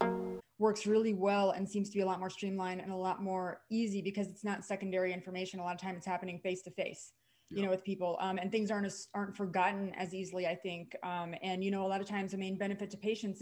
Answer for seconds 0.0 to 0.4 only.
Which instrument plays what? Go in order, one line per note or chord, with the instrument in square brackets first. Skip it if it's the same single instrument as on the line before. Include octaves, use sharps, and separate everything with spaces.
[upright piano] F#3 [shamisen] A#3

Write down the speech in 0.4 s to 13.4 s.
works really well and seems to be a lot more streamlined and a lot more easy because it's not secondary information. A lot of time it's happening face to face, you know, with people, um, and things aren't as, aren't forgotten as easily. I think, um, and you know, a lot of times the main benefit to patients